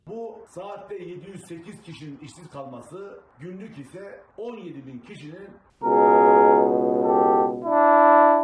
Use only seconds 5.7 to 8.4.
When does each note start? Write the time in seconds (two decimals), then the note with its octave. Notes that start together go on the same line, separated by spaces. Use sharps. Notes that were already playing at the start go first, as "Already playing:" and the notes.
5.83 C#2 B2 G#4 A#4
7.04 G4 A4
7.64 D4 E4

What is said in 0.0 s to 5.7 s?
Bu saatte 708 kişinin işsiz kalması, günlük ise 17 bin kişinin